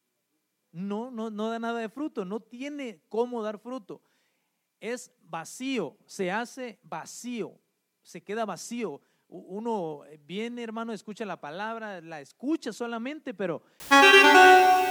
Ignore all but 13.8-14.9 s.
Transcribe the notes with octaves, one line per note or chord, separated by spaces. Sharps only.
C#4
G4
G4
D4
F#4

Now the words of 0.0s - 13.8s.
No, no, no da nada de fruto, no tiene cómo dar fruto. Es vacío, se hace vacío, se queda vacío. Uno viene, hermano, escucha la palabra, la escucha solamente, pero